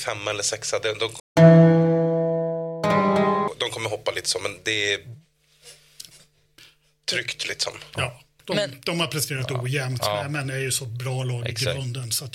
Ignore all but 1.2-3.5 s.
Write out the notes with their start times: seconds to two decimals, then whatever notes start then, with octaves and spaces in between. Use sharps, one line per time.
1.37 E3
2.84 G#3
2.90 G3
3.16 G#3